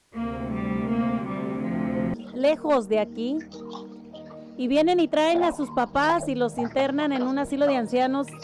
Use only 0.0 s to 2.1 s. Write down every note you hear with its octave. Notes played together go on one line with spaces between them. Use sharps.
D2 C3 A#3
G3
A#3
G3
F3